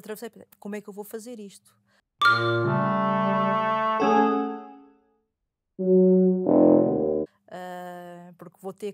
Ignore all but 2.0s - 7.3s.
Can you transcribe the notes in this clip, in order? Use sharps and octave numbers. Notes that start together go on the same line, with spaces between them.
A#2 D6 F6
C#3 G3 A3
A3 C#4 G#4 A4 F#5
F#3
F1
D#2